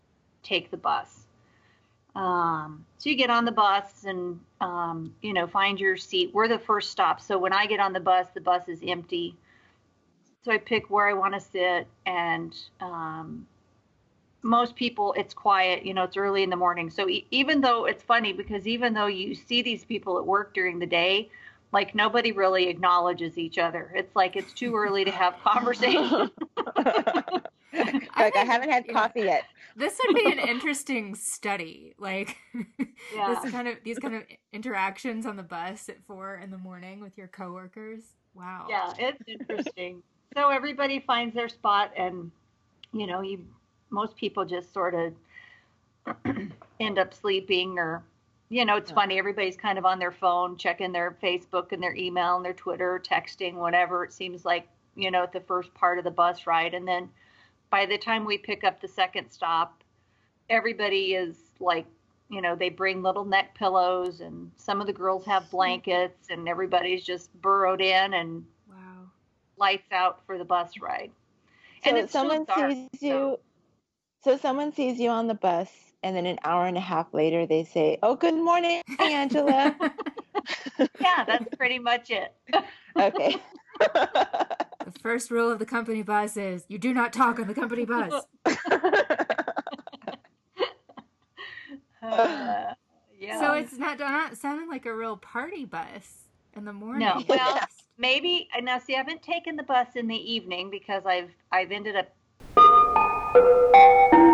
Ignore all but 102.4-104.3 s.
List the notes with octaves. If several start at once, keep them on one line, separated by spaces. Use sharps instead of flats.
A4
A5
B4
G5
E4